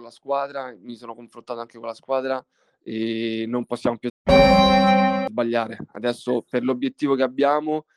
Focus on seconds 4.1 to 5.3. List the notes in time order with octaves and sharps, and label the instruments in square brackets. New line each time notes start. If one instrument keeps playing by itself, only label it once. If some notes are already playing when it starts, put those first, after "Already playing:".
[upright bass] G3 [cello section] C4 [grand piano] C#5 [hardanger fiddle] G5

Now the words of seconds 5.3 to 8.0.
sbagliare. Adesso per l'obiettivo che abbiamo